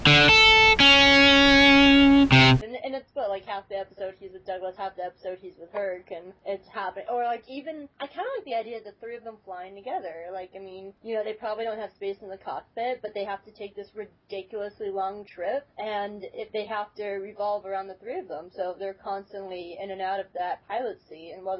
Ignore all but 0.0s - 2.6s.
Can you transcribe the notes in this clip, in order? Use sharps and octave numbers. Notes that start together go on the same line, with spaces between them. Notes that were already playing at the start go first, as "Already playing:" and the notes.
D3
A4
C#4
C3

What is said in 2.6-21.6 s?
And, and it's what, like half the episode he's with Douglas, half the episode he's with Herc, and it's happening. Or like even, I kind of like the idea of the three of them flying together. Like, I mean, you know, they probably don't have space in the cockpit, but they have to take this ridiculously long trip, and if they have to revolve around the three of them, so they're constantly in and out of that pilot seat, and while